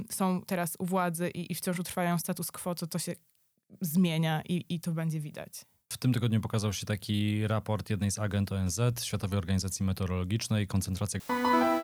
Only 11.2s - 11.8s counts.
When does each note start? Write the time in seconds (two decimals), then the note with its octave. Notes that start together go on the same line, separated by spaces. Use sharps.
11.29 B3 B5
11.45 B5
11.53 E4
11.61 G5